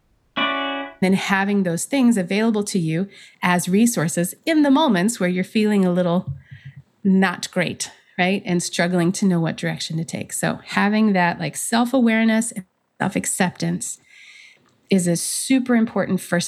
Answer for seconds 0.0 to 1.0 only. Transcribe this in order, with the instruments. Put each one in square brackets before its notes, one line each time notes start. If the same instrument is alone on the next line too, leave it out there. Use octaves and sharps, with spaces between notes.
[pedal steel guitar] C#4 E4 F#4 D5